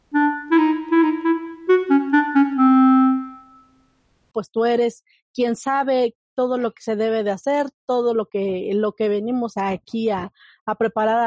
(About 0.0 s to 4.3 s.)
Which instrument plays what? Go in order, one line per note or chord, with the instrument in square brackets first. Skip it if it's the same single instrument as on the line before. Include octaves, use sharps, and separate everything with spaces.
[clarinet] D4
E4
D#4
E4
D#4
E4
F#4
C#4
D4
C#4
C4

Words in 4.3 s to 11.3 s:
pues tú eres quien sabe todo lo que se debe de hacer, todo lo que, lo que venimos aquí a, a preparar